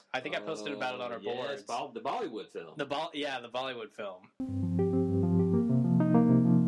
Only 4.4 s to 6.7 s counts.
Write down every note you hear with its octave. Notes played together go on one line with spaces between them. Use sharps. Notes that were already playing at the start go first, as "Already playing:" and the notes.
Already playing: C4
G2
F3
G4
C4
G2
F3
G4
A#3
C3
F3
D#4
A#3
C3
F3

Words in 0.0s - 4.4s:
I think I posted about it on our Oh, yes, boards. Bol- the Bollywood film. The Bo- yeah, the Bollywood film.